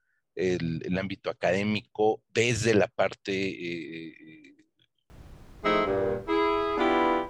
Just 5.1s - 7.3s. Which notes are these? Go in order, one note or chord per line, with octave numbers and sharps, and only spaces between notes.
F3 A3 C4 D#4 E4 G#4
G2 A#2
E4 G#4
B3 D4 E4 F4 G4 B4